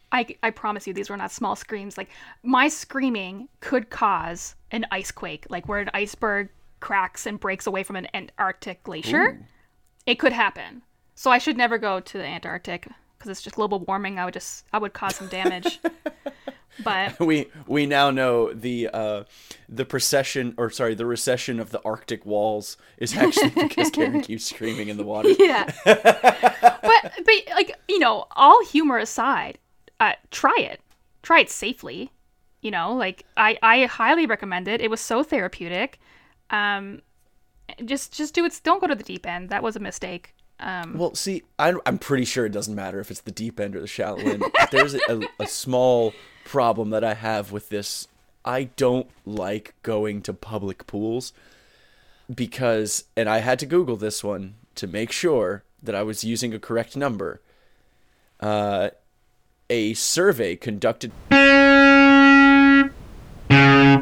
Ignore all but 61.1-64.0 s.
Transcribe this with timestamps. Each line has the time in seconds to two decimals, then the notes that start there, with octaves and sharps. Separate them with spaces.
61.32 C#4
63.51 C#3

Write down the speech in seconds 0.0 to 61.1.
I, I promise you these were not small screams. Like my screaming could cause an ice quake like where an iceberg cracks and breaks away from an antarctic glacier it could happen. So i should never go to the antarctic because it's just global warming. I would just i would cause some damage. But we we now know the uh the procession or sorry the recession of the arctic walls is actually because Karyn keeps screaming in the water. Yeah. But but like you know all humor aside uh try it. Try it safely. You know like i i highly recommend it. It was so therapeutic. Um just just do it don't go to the deep end that was a mistake um Well, see, I, I'm pretty sure it doesn't matter if it's the deep end or the shallow end. There's a, a small problem that I have with this. I don't like going to public pools because, and I had to Google this one to make sure that I was using a correct number. Uh, a survey conducted